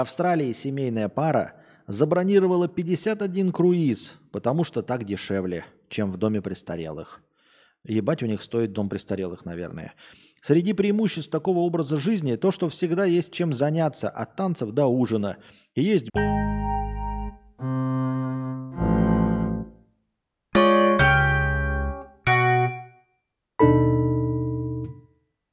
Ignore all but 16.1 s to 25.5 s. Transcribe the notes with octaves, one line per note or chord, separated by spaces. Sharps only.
G#1 G#3 G5 A#5
C3
A1 F3
G#3 F4 C#5 D5 C#6
C#2 C#3 C#4 G4 G6
B2 F#4 D7
D#2 B2 D4 D#4 A4 B5